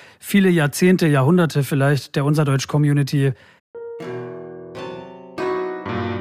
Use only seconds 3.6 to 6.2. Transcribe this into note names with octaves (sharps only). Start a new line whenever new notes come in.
A#4
E2 B2 E3
C3 F#3 A5
F#3 B3 D#4 E4 F#4 F#5 B5 D6
G2 A#2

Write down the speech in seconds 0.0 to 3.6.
viele Jahrzehnte, Jahrhunderte vielleicht der Unserdeutsch-Community